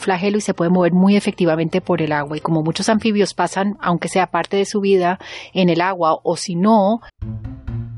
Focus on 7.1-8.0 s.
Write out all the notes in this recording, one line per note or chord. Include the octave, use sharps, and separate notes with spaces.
A2
C3
A#2